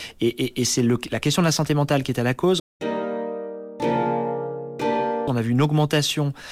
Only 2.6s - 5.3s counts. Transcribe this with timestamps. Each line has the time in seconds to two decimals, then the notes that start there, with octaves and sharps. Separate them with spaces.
2.81 G3 A#3 D#4
3.80 C#3 F3 A#3 D4
4.79 A#3 D4 G4 B4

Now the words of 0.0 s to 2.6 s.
Et, et, et c'est la question de la santé mentale qui est à la cause.